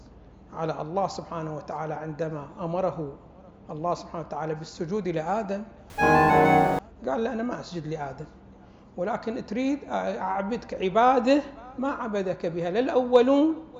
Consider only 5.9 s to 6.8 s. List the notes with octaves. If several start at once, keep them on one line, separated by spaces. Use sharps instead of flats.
E2 D#3 G#3 G#5
A5
F#2 D#3 F#3 F#5
F#5
C#3 E3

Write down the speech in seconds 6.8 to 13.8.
قال له أنا ما أسجد لآدم. ولكن تريد أعبدك عبادة ما عبدك بها لا الأولون